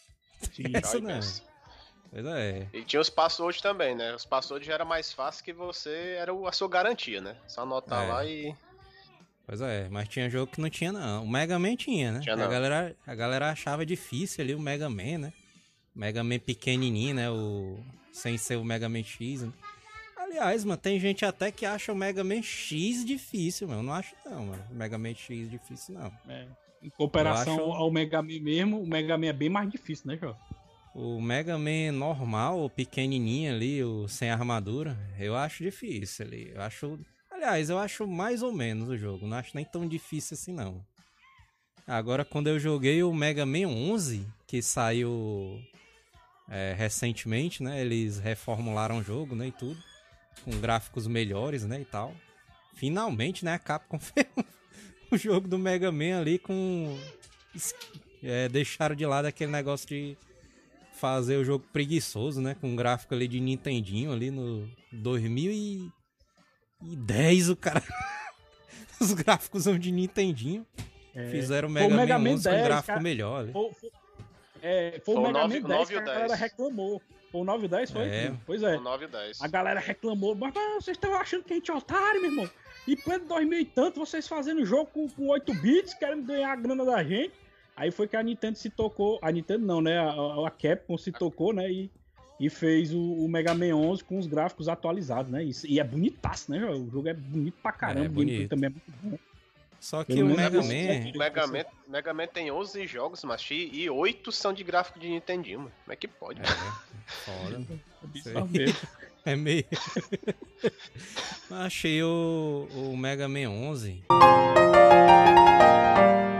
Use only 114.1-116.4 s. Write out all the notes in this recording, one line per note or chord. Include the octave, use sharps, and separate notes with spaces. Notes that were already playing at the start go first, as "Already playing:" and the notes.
Already playing: C3 F3 A#5 D6
C4 G#5 C6
F3 D#5
D5 F5
F3 F5 G#5
G5 A#5
F4 G#5
A#5
F5 G#5
A#3 D#5 G5
G5
G3 D5 F5